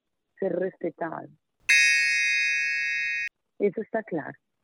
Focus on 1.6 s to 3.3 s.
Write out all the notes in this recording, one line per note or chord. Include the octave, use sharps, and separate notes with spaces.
G#6 A#6 C7 C#7 D#7 E7